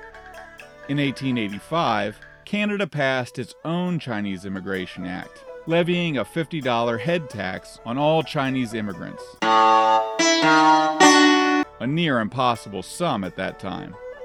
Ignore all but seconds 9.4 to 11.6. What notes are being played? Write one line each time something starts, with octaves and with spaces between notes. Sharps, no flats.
A2
E4
D#3
D4 F#4